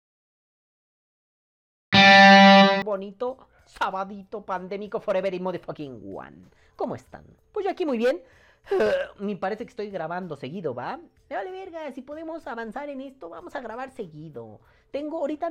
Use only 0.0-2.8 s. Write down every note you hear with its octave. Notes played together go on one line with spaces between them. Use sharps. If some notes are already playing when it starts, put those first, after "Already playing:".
G3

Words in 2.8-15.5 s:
bonito, sabadito, pandémico, forever y motherfucking one. ¿Cómo están? Pues yo aquí muy bien. Me parece que estoy grabando seguido, ¿va? Me vale verga, si podemos avanzar en esto, vamos a grabar seguido. Tengo, ahorita